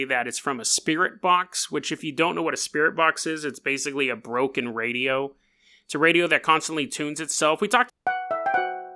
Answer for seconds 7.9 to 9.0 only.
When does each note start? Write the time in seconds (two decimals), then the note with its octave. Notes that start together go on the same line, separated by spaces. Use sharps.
8.07 F#5
8.31 E5
8.46 G5
8.54 F#4 C5 F#5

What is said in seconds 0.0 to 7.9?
that it's from a spirit box which if you don't know what a spirit box is it's basically a broken radio. It's a radio that constantly tunes itself. We talked